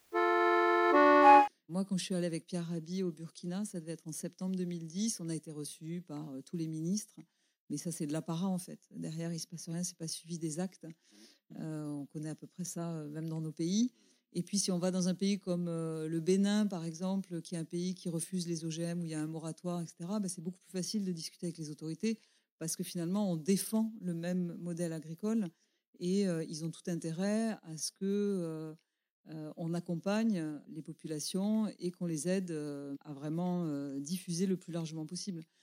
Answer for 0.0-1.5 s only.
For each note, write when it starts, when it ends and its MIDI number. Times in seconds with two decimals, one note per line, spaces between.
0.14 0.90 65
0.14 0.90 69
0.93 1.37 62
0.93 1.37 66
1.24 1.38 80